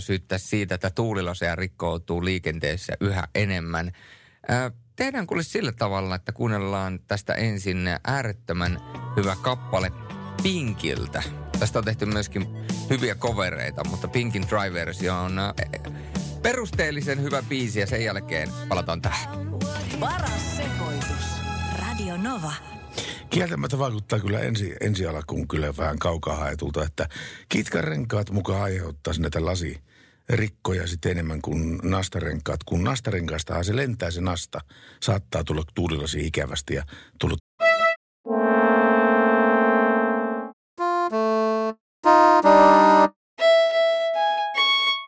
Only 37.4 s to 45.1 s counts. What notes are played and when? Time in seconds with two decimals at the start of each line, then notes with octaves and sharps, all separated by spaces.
37.61 E5
38.27 A3 A#3 C4 C#4
40.79 F4
41.11 A3
42.05 D#4 F4
42.44 G3 D4 D#4
43.39 E5
43.72 E5
44.15 G#5
44.56 C#6